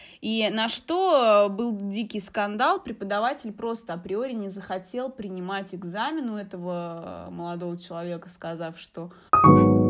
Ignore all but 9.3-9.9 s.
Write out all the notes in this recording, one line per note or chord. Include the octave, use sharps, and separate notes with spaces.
D#6
G#1 G#2 D#3 F#3 B3 C#6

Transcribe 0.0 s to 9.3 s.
И на что был дикий скандал, преподаватель просто априори не захотел принимать экзамен у этого молодого человека, сказав, что